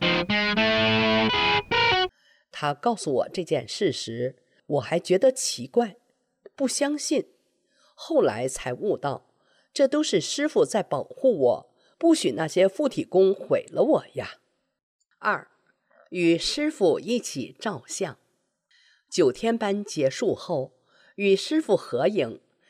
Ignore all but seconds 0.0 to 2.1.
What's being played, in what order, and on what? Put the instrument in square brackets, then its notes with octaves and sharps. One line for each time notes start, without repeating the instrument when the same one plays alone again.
[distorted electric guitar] F3 D#4
G#3
A3 E4
G#4 B4
A#4 B4
F#4